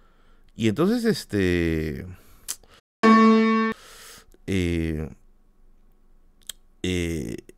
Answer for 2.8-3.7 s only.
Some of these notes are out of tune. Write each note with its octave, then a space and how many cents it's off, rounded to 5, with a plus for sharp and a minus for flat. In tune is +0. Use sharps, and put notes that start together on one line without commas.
A3 +15